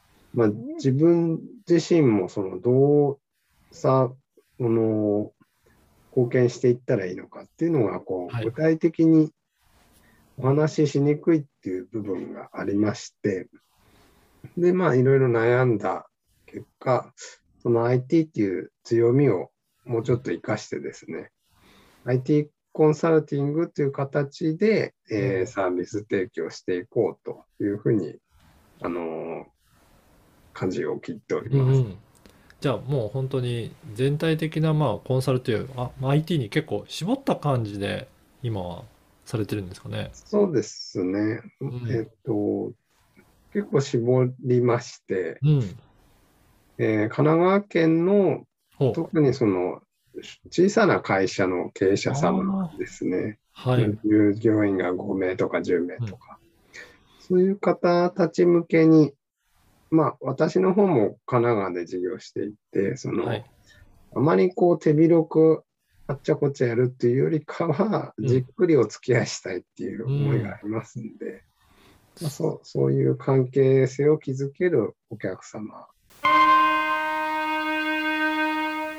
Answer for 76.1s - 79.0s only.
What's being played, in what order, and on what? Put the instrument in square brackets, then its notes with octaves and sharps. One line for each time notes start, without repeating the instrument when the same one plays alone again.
[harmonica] D#4 [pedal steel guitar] C6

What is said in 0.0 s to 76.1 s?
まあ、自分自身もそのどうさ、あの、貢献していったらいいのかっていうのが、こう、はい具体的にお話ししにくいっていう部分がありまして、で、まあ、いろいろ悩んだ結果、その IT っていう強みを もうちょっと活かしてですね、IT コンサルティングという形で、えーサービス提供していこうというふうに、あのー、舵を切っております。うんうん。じゃあもう本当に全体的なまあコンサルという、あ、まあ IT に結構絞った感じで 今はされてるんですかね。そうですね。んえっと、結構絞りまして、うん。えー神奈川県の。特にその小さな会社の経営者様ですね。はい。従業員が5名とか10名とか、そういう方たち向けに、まあ、私の方も神奈川で事業していて、その、はい。あまりこう手広くあっちゃこっちゃやるっていうよりかは、うんじっくりお付き合いしたいっていう思いがありますんで、まあ、そうそういう関係性を築けるお客様